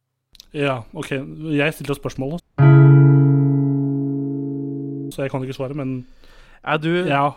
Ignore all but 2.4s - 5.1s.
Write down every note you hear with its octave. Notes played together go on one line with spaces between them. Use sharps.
C#3 A3 E4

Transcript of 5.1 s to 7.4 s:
så jeg kan ikke svare, men Er du ja,